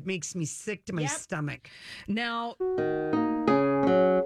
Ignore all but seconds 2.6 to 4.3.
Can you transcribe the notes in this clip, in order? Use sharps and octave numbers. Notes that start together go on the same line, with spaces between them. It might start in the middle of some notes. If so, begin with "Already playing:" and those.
Already playing: F#4
D#3
A#3 D#4
C#3 G#4
F#3 C#4